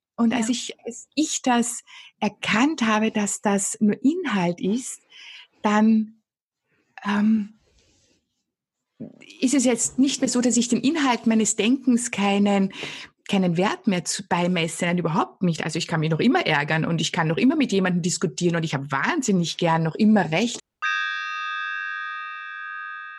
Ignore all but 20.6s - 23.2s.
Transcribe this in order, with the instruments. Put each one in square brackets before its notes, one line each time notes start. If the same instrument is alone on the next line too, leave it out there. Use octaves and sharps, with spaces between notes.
[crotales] D#6 G6 G#6 A#6 D7 E7